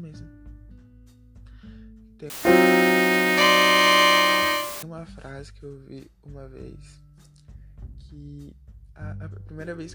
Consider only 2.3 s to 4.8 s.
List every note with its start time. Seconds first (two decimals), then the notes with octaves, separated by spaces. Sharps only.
2.45 F#3 C4 D#4 F4
3.37 D5 C6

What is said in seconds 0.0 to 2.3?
mesmo. Tem